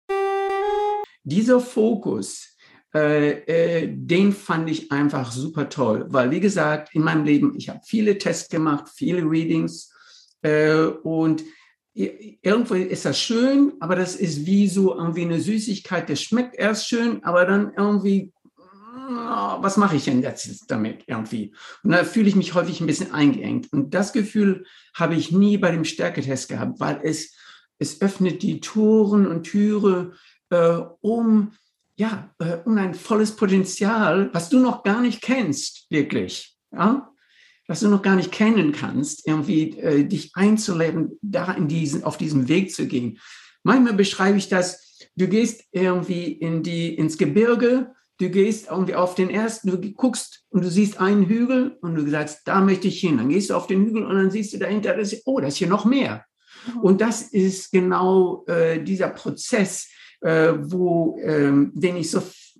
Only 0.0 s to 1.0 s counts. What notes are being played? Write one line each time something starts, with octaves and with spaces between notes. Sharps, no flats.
G4
G4
G#4